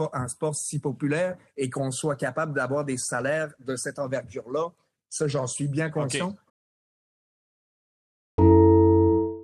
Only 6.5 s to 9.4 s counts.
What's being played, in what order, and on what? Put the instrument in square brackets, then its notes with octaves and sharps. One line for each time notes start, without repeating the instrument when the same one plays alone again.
[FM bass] F#2 [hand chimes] E4 A4 A#5